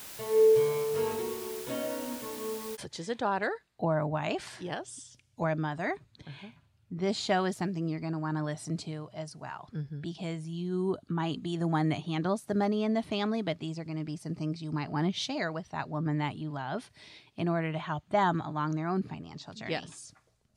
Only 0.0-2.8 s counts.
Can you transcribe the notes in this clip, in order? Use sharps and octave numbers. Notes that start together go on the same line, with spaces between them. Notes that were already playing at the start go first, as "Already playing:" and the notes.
A3
D3
G2 A3 A#3
F#4
B3 C#4 D#4
A3